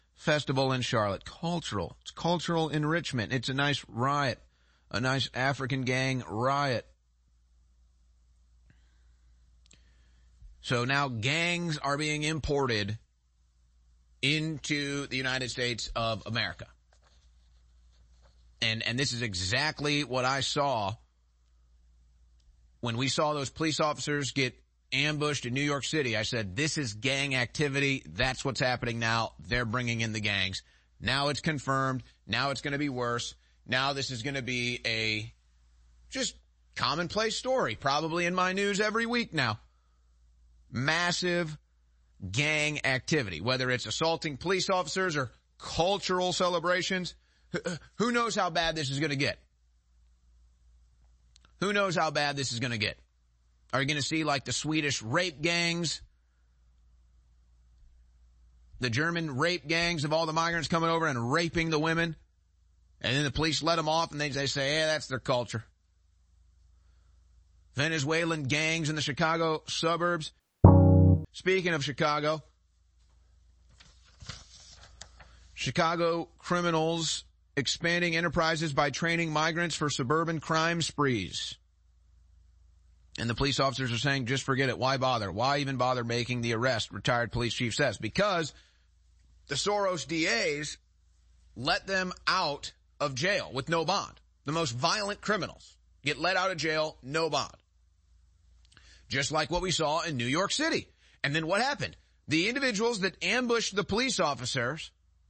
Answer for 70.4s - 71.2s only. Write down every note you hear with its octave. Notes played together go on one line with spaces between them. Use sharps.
F#2 D#3 C#4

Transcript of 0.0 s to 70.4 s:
festival in Charlotte. Cultural. Cultural enrichment. It's a nice riot. A nice African gang riot. So now gangs are being imported into the United States of America. And, and this is exactly what I saw when we saw those police officers get ambushed in New York City. I said, this is gang activity. That's what's happening now. They're bringing in the gangs. Now it's confirmed. Now it's going to be worse. Now this is going to be a just commonplace story, probably in my news every week now. Massive gang activity, whether it's assaulting police officers or cultural celebrations. Who uh, knows how bad this is going to get? Who knows how bad this is going to get? Are you going to see like the Swedish rape gangs? The German rape gangs of all the migrants coming over and raping the women? And then the police let them off and they, they say, yeah, that's their culture. Venezuelan gangs in the Chicago suburbs.